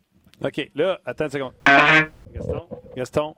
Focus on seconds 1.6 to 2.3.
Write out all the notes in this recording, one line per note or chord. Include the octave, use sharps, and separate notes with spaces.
C#3
D3
D#3